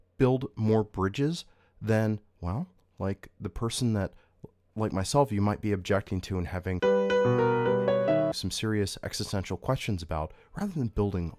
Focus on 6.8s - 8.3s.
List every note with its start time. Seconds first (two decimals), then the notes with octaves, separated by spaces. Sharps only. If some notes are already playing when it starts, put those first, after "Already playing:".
6.82 G3 B4
7.10 B4
7.25 B2
7.38 A#4
7.66 G3 B4
7.88 C#5
8.08 D#3 E5